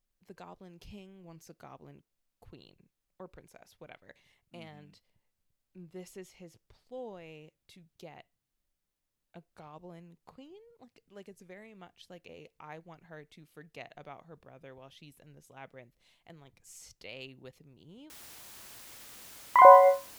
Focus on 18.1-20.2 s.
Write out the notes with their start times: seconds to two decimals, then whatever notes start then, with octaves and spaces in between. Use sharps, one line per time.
19.56 B5
19.59 C6
19.62 F#5
19.65 C#5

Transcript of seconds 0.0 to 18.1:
the goblin king wants a goblin queen or princess whatever Mhm. and this is his ploy to get a goblin queen like like it's very much like a i want her to forget about her brother while she's in this labyrinth and like stay with me.